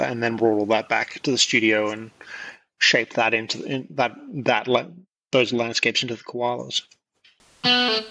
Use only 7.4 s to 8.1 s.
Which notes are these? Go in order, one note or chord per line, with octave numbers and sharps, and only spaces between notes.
B3
A3